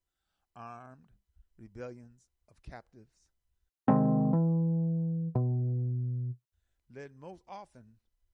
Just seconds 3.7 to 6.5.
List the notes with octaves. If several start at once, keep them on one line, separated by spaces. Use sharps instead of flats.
C3 D#3 G#3 C4
E3
B2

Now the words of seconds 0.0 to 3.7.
Armed rebellions of captives,